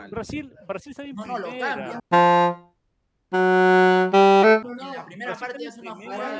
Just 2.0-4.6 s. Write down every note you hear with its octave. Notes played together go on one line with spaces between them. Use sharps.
F3
F#3
G3
A3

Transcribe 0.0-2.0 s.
mal. Brasil, Brasil está bien No, no, lo cambian.